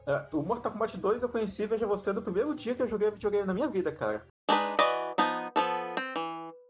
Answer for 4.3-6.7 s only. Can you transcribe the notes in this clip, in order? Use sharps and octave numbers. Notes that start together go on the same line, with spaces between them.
G#3 D4 D#4 B4
E3 F#4 B4 D5 D#5
F3 B3 D#4
F3 B3 A4
C4
E3